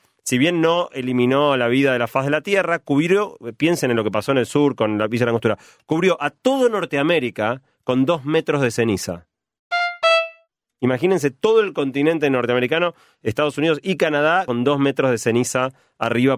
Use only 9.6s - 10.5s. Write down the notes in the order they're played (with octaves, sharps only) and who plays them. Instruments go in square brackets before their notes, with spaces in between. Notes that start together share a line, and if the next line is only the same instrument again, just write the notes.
[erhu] F5
E5